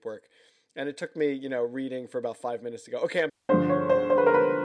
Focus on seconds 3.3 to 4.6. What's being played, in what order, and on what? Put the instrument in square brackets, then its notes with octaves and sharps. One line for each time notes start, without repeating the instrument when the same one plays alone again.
[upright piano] G2 D3 F3 C5
C#5
C5
C5
B4
A#4
B4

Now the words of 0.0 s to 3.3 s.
work. And it took me, you know, reading for about five minutes to go, okay, I'm